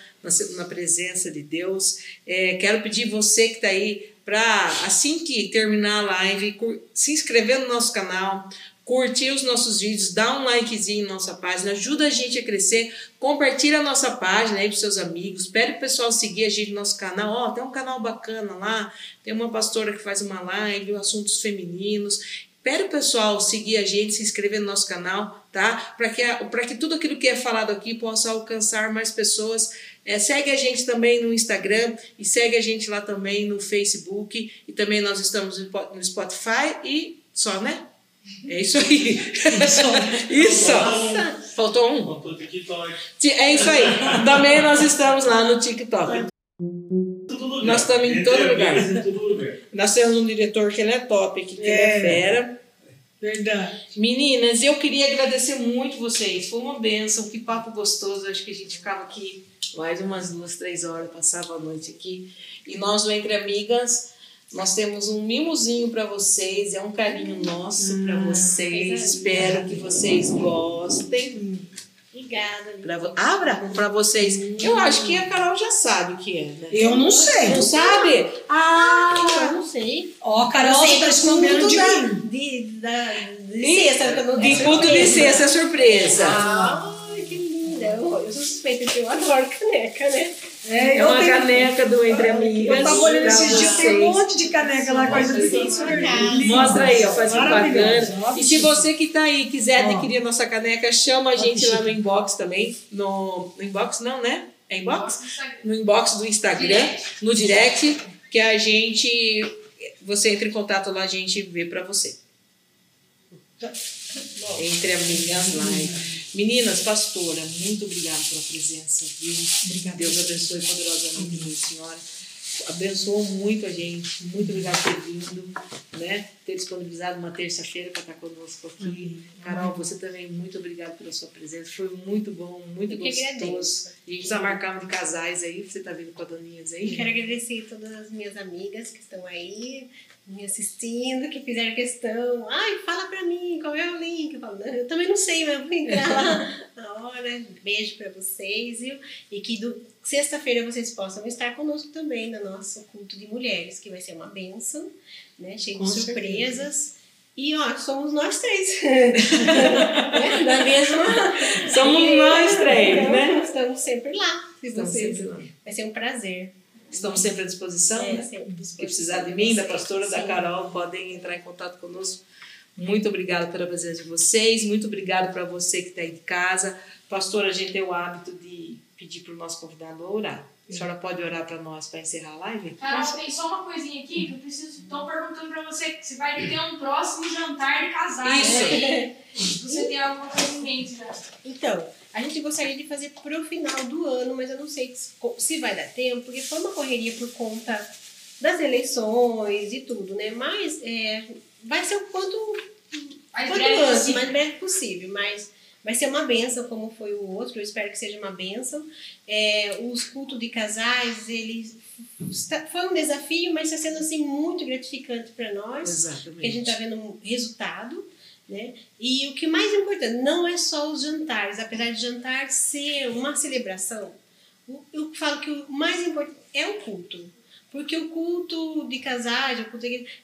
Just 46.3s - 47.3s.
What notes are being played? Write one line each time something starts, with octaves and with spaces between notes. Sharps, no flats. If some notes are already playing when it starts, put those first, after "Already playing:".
F3
F#3